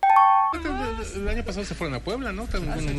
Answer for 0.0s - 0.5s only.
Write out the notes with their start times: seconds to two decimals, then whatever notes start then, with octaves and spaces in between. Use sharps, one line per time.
0.03 G5
0.10 A5
0.16 C#6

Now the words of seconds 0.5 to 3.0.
el año pasado se fueron a Puebla, ¿no? Un,